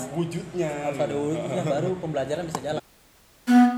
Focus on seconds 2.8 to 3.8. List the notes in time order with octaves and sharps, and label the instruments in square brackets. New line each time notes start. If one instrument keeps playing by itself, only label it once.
[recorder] B3